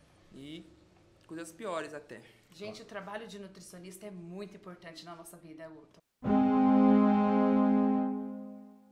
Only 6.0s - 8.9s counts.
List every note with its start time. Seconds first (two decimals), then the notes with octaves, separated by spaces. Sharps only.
6.24 G#3 C4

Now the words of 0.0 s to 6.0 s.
e coisas piores até. Gente, o trabalho de nutricionista é muito importante na nossa vida, Guto.